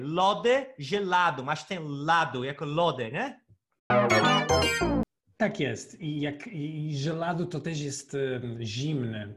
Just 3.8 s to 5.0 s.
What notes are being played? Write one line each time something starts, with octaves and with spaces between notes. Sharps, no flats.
B2 G#3
A2 F4 F#4 C#6 C#7
D#3 G#3 B3 D5
E2 C3 C6
A#4 G6 C7 D#7
A#1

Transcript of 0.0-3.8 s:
Lody, gelado. Masz ten lado jako lody, nie?